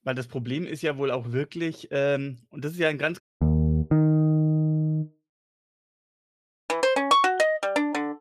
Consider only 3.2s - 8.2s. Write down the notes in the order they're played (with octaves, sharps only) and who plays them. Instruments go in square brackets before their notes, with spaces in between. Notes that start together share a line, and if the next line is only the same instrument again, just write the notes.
[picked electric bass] D#2
D#3
[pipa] E3
C5
C#4
C#6
F#4
D#5
G3
D4
D3